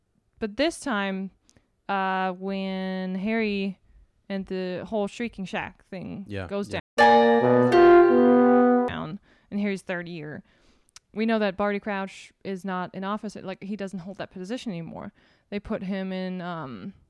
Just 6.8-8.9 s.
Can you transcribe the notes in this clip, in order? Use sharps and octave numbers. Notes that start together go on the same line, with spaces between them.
A#3 D5 G#5 A#5
B2
F4 G4
B3